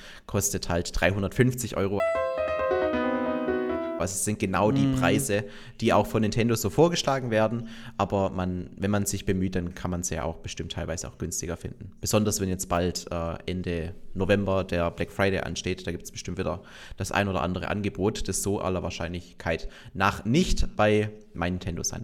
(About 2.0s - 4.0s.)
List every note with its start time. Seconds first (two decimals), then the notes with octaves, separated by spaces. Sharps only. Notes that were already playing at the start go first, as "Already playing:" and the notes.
Already playing: E5
2.15 C5
2.38 D#5
2.48 D#5
2.59 C5
2.71 F#4
2.82 D#4
2.93 B3
3.03 C4
3.15 C4
3.26 D#4
3.48 F#4
3.69 E4